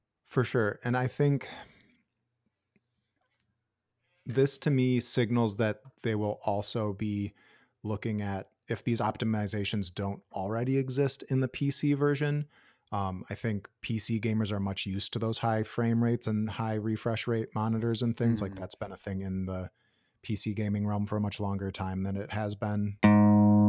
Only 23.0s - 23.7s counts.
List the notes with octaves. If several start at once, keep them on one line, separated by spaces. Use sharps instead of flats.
G#2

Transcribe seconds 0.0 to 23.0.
For sure. And I think this to me signals that they will also be looking at if these optimizations don't already exist in the PC version. Um, I think PC gamers are much used to those high frame rates and high refresh rate monitors and things. Mm-hmm. Like that's been a thing in the PC gaming realm for a much longer time than it has been.